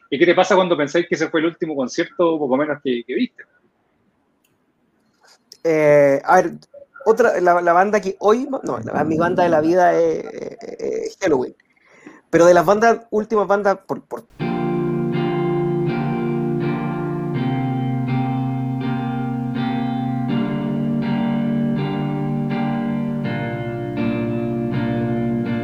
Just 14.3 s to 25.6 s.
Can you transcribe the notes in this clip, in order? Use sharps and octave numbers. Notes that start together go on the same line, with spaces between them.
D3 F3 A#3 G4
D3 F3 A#3 G4
D3 F3 A#3 G4
D3 F3 A#3 G4
C3 A#3 G4
C3 A#3 G4
C3 A#3 G4
C3 A#3 G4
D3 G3 A#3 G4
D3 G3 A#3 G4
D3 G3 A#3 G4
D3 G3 A#3 G4
C2 A#2 A#3 D4
C2 A#2 A#3 D4
C2 A#2 A#3 D4
A#2 A#3 D4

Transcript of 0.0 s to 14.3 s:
¿Y qué te pasa cuando pensáis que ese fue el último concierto, poco menos, que, viste? Eh, a ver, otra, la, banda que hoy, no, mi banda de la vida es, Halloween. Pero de las bandas, últimas bandas, por,